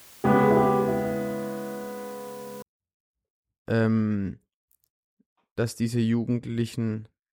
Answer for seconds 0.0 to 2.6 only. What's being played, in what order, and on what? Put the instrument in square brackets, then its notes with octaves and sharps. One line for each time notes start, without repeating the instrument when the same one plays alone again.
[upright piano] C#3 G#3 B3 [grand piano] G4
[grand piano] G#4
E4
G4
G4
E4
E4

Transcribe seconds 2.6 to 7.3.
ähm, dass diese Jugendlichen